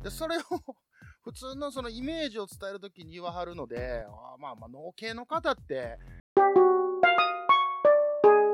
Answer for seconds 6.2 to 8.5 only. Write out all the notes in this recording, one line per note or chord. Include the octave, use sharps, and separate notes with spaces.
G4
F#4
F5
D#6
C#6
D5
G#4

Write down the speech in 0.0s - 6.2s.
で、それを普通のそのイメージを伝えるときに言わはるので、あまあまあ、脳系の方って、